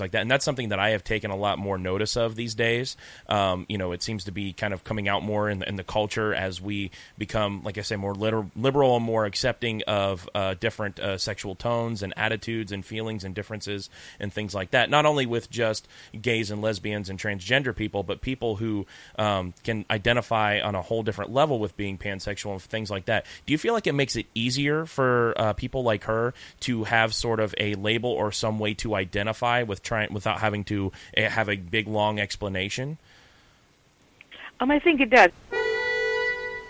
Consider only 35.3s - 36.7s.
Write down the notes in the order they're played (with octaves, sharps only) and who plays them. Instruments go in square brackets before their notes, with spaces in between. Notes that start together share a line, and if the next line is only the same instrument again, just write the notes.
[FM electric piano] G4 A4 [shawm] B4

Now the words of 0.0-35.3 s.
like that, and that's something that I have taken a lot more notice of these days. Um, you know, it seems to be kind of coming out more in the, in the culture as we become, like I say, more liter- liberal and more accepting of uh, different uh, sexual tones and attitudes and feelings and differences and things like that. Not only with just gays and lesbians and transgender people, but people who um, can identify on a whole different level with being pansexual and things like that. Do you feel like it makes it easier for uh, people like her to have sort of a label or some way to identify with trying without having to uh, have a big long explanation? Um, I think it does.